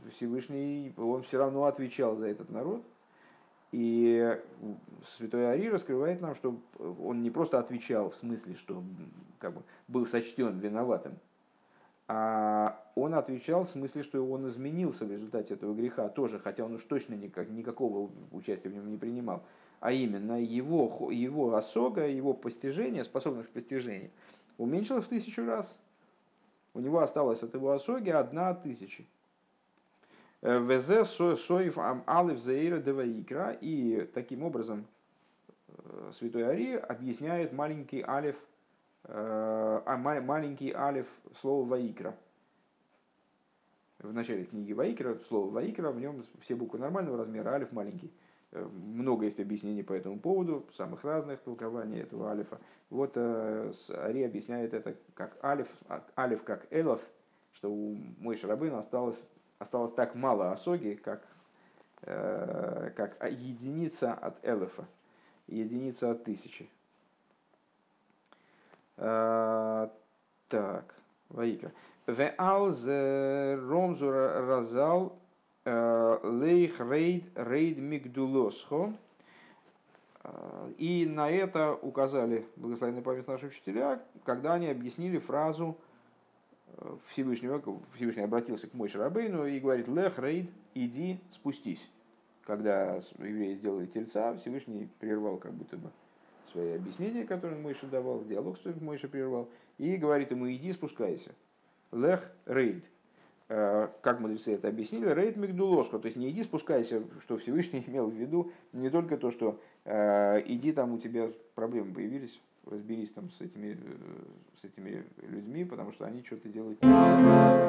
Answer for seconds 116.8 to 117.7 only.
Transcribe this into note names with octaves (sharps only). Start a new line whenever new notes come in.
C#3 F3 A3 C4
C#3 F3 A3 C4